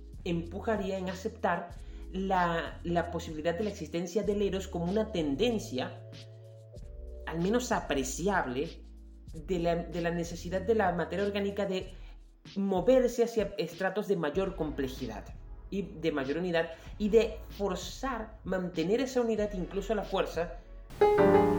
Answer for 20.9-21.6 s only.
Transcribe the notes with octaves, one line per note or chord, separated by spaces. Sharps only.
G#4
G2 F3 G#3 D4 G4
G#4